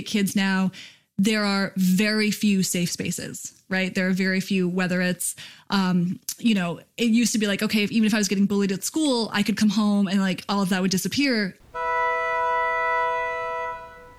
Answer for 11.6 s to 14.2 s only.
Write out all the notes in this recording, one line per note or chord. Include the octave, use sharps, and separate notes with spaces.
B4 E5